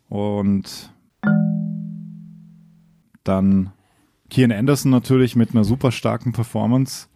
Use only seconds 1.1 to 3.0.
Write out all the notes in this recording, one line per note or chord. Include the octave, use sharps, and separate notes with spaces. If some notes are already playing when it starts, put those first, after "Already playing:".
E3 G#3